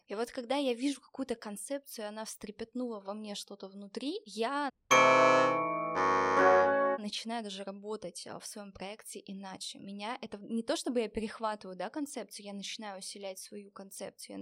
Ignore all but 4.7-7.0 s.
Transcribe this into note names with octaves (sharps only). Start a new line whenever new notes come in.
C3 E3 A3 D#4 C#6 C#7 D7
F#2
C#4 F#4 F#5 G#5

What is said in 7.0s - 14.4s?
начинаю даже работать а, в своем проекте иначе. Меня это не то, чтобы я перехватываю, да, концепцию, я начинаю усилять свою концепцию, я